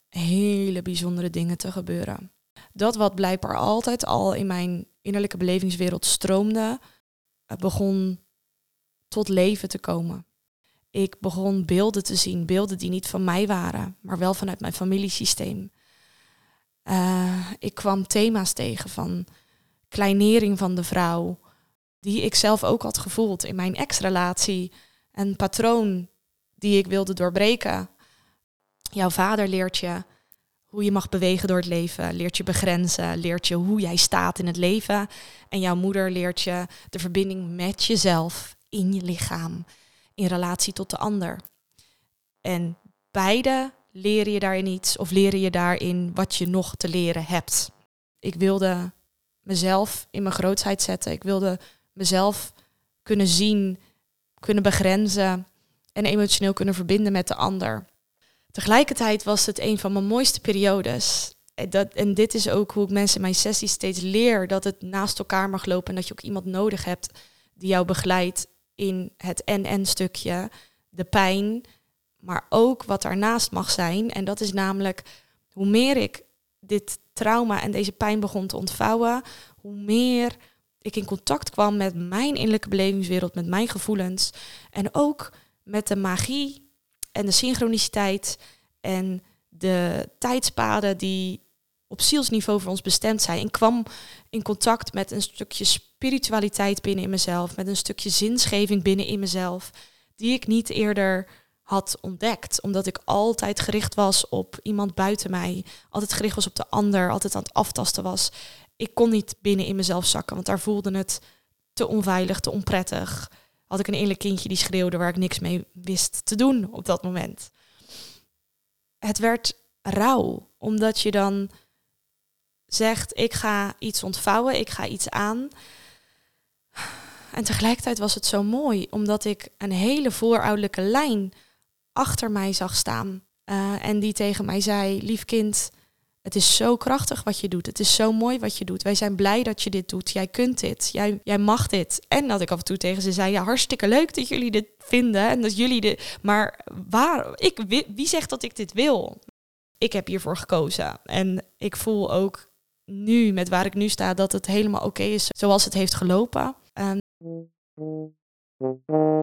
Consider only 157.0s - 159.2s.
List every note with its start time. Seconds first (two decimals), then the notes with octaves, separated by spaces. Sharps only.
157.22 E3
157.78 D#3
158.61 C3
158.90 D#3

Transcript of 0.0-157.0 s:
hele bijzondere dingen te gebeuren. Dat wat blijkbaar altijd al in mijn innerlijke belevingswereld stroomde, begon tot leven te komen. Ik begon beelden te zien, beelden die niet van mij waren, maar wel vanuit mijn familiesysteem. Uh, ik kwam thema's tegen van kleinering van de vrouw, die ik zelf ook had gevoeld in mijn ex-relatie. Een patroon die ik wilde doorbreken. Jouw vader leert je hoe je mag bewegen door het leven, leert je begrenzen, leert je hoe jij staat in het leven. En jouw moeder leert je de verbinding met jezelf in je lichaam in relatie tot de ander. En beide leren je daarin iets of leren je daarin wat je nog te leren hebt. Ik wilde mezelf in mijn grootheid zetten. Ik wilde mezelf kunnen zien, kunnen begrenzen en emotioneel kunnen verbinden met de ander. Tegelijkertijd was het een van mijn mooiste periodes. En, dat, en dit is ook hoe ik mensen in mijn sessies steeds leer: dat het naast elkaar mag lopen en dat je ook iemand nodig hebt die jou begeleidt in het en-en stukje, de pijn, maar ook wat daarnaast mag zijn. En dat is namelijk hoe meer ik dit trauma en deze pijn begon te ontvouwen, hoe meer ik in contact kwam met mijn innerlijke belevingswereld, met mijn gevoelens en ook met de magie en de synchroniciteit en de tijdspaden die op zielsniveau voor ons bestemd zijn. Ik kwam in contact met een stukje spiritualiteit binnen in mezelf, met een stukje zinsgeving binnen in mezelf, die ik niet eerder had ontdekt. Omdat ik altijd gericht was op iemand buiten mij, altijd gericht was op de ander, altijd aan het aftasten was. Ik kon niet binnen in mezelf zakken, want daar voelde het te onveilig, te onprettig. Had ik een innerlijk kindje die schreeuwde waar ik niks mee wist te doen op dat moment. Het werd rauw, omdat je dan zegt, ik ga iets ontvouwen, ik ga iets aan. En tegelijkertijd was het zo mooi, omdat ik een hele voorouderlijke lijn achter mij zag staan. Uh, en die tegen mij zei, lief kind, het is zo krachtig wat je doet. Het is zo mooi wat je doet. Wij zijn blij dat je dit doet. Jij kunt dit. Jij, jij mag dit. En dat ik af en toe tegen ze zei: Ja, hartstikke leuk dat jullie dit vinden. En dat jullie dit. Maar waar, ik, wie zegt dat ik dit wil? Ik heb hiervoor gekozen. En ik voel ook nu, met waar ik nu sta, dat het helemaal oké is zoals het heeft gelopen. Um,